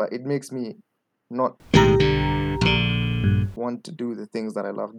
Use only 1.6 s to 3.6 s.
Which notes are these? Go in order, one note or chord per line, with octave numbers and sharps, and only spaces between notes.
B1 A2 D#3 G#3 G4 A#5
G2 D3
A#1 D3
G2